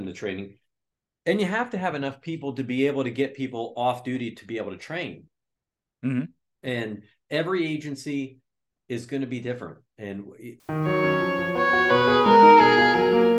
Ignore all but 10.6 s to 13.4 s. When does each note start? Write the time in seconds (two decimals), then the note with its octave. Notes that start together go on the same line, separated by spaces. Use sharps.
10.69 D#3
10.86 F#3 C#5
11.04 C#4
11.21 F3
11.39 F3
11.55 B3 C#5
11.73 F#4
11.90 B2 B4
12.07 G#4
12.25 G#3 A#4
12.42 D#4
12.60 B2 G#4
12.78 F4
12.94 F#3 A#4
13.13 A#3